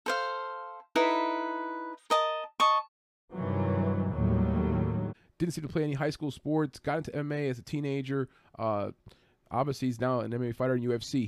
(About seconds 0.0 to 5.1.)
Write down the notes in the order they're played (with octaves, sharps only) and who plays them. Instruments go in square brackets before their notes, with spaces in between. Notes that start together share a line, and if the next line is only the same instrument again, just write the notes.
[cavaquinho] A4 C5 F5
D#4 E4 A4 B4
A#4 D#5 A5
D#5 A5 C#6
[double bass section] G2 C3 D#3 E3 F#3
D#2 A2 F#3 G3